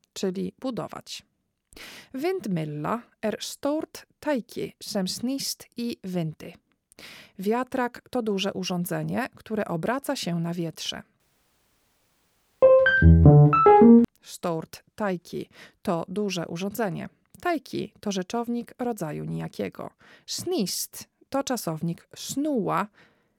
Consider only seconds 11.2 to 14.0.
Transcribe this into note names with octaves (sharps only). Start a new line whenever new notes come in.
C5
G6
E2
D3
E6
G#4
A#3